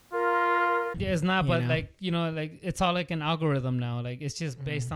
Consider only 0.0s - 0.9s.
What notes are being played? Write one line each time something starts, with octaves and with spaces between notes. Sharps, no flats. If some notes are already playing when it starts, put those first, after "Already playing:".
F4 A#4